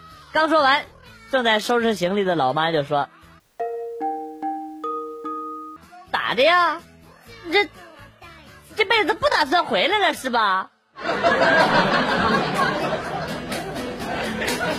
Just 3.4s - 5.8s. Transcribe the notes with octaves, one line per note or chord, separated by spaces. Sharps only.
A#4 F5
D#4 G5
D#4 G5
A#4 D#6
D#4 D#6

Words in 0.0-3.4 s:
刚说完，正在收拾行李的老妈就说